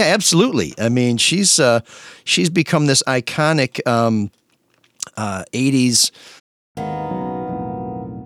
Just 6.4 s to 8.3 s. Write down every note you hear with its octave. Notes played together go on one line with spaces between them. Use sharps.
G#1 D#2 G#2 D#3 A#3 B3
B1 C#3 F#3
B1 F2 A2